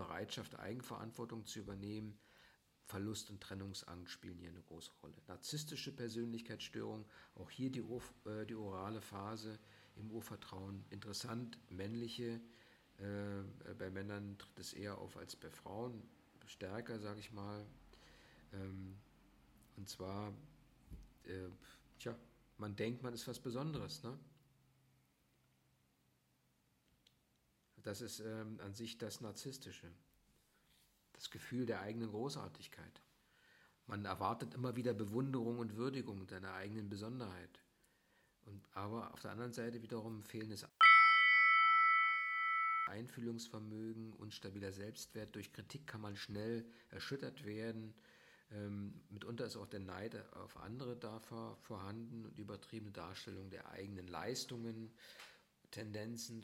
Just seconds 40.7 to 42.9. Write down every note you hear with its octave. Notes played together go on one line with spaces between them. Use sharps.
E6 B6 C#7